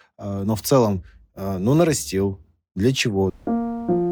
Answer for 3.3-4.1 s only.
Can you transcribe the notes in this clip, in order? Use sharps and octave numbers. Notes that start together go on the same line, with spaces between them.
A#3
F3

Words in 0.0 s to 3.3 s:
а, но в целом, а, ну, нарастил. Для чего?